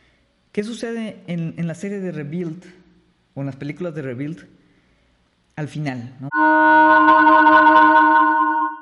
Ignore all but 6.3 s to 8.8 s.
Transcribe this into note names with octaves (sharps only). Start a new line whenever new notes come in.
D#4 A#5 C6 F#6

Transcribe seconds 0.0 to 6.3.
¿Qué sucede en, en la serie de Rebuild o en las películas de Rebuild? al final. ¿no?